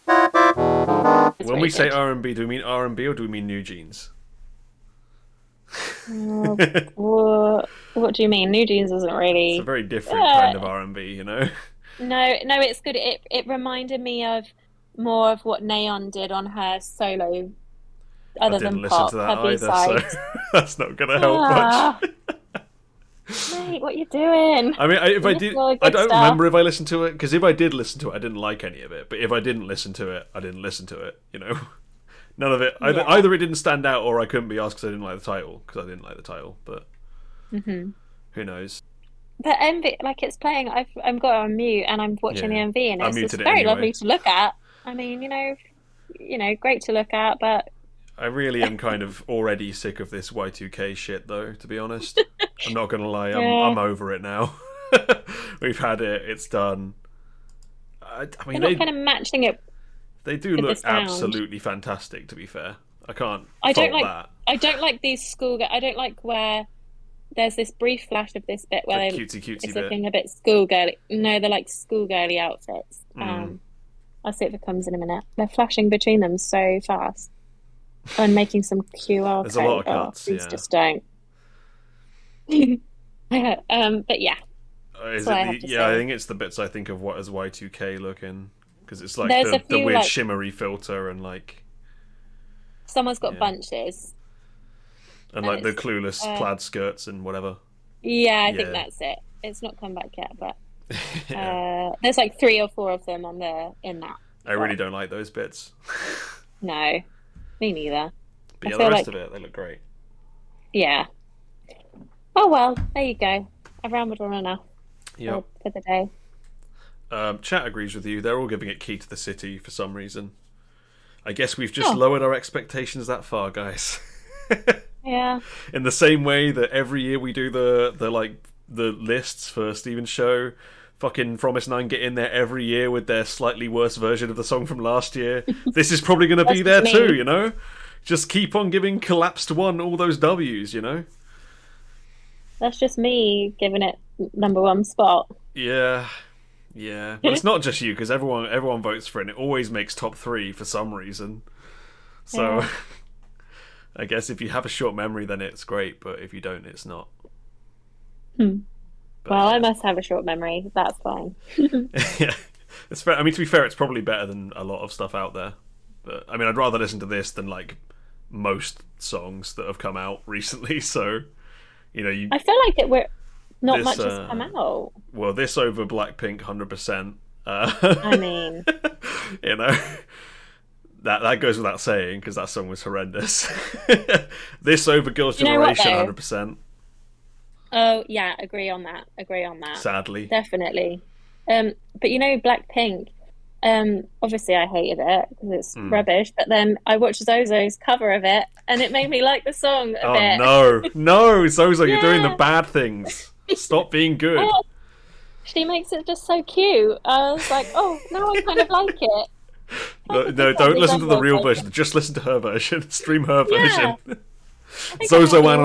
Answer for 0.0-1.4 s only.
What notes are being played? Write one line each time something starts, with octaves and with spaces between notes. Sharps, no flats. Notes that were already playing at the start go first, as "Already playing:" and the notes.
E4 F4 C#5 D#5 F#5
E4 F4 C5 D5 E5 D6
E2 B2
G#2 D3 F3
D#3 G#3 B3 D4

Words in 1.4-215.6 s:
It's when very we say. R and B, do we mean R and B or do we mean NewJeans? What, what do you mean? NewJeans isn't really. It's a very different Yeah. kind of R and B, you know. No, no, it's good. It it reminded me of more of what Nayeon did on her solo. I Other didn't than listen pop, to that her either, B-sides. so that's not going to help Ah. much. Mate, what you doing? I mean, I, if I did, I don't stuff. remember if I listened to it because if I did listen to it, I didn't like any of it. But if I didn't listen to it, I didn't listen to it. You know, none of it. Either, Yeah. either it didn't stand out, or I couldn't be asked because I didn't like the title because I didn't like the title. But Mm-hmm. who knows? The MV, like it's playing. I've I've got on mute and I'm watching Yeah. the MV, and it's it very anyway. lovely to look at. I mean, you know, you know, great to look at, but I really am kind of already sick of this Y2K shit, though. To be honest, I'm not gonna lie. I'm, Yeah. I'm over it now. We've had it. It's done. I, I, They're mean, not they kind of matching it. they do look absolutely fantastic. To be fair, I can't. I don't like. that. I don't like these school. I don't like where there's this brief flash of this bit where The they, cutesy cutesy it's bit. looking a bit schoolgirly. No, they're like schoolgirly outfits. Mm. Um, I'll see if it comes in a minute. They're flashing between them so fast and making some QR There's a lot of. Cuts, yeah. just don't. um, but yeah, Uh, is That's I the, yeah, I think it's the bits I think of what as Y2K looking because it's like the, a the weird like- shimmery filter and like someone's got Yeah. bunches. and like the clueless uh, plaid skirts and whatever. Yeah, I think that's it. It's not come back yet, but Yeah. uh, there's like three or four of them on the in that. I really don't like those bits, No, me neither. but I yeah, the rest like- of it they look great. Yeah. Oh well, there you go. I've rambled on enough Yeah. for, for the day. Um, chat agrees with you. They're all giving it key to the city for some reason. I guess we've just Oh. lowered our expectations that far, guys. Yeah. In the same way that every year we do the the like the lists for Steven's show, fucking fromis_9 get in there every year with their slightly worse version of the song from last year. this is probably going to be there me. too, you know. Just keep on giving Collapsed One all those W's, you know. That's just me giving it number one spot. Yeah, yeah. But it's not just you because everyone everyone votes for it. and It always makes top three for some reason. So, Yeah. I guess if you have a short memory, then it's great. But if you don't, it's not. Hmm. But, Well, I must have a short memory. That's fine. yeah, it's fair. I mean, to be fair, it's probably better than a lot of stuff out there. But I mean, I'd rather listen to this than like most songs that have come out recently. So, you know, you I feel like it. We're not This, much has uh, come out. well, this over Blackpink, hundred percent. Uh, I mean, you know that that goes without saying because that song was horrendous. this over Girls' You Generation, hundred percent. oh yeah, agree on that. Agree on that. Sadly, Definitely. Um, but you know, Blackpink. Um, obviously, I hated it because it's Hmm. rubbish. But then I watched Zozo's cover of it, and it made me like the song a oh bit. no, no, Zozo, you're doing the bad things. Stop being good. Oh, she makes it just so cute. I was like, oh, now I kind of like it. No, no don't listen to the real version. version. Just listen to her version. Stream her version. Think Zozo on.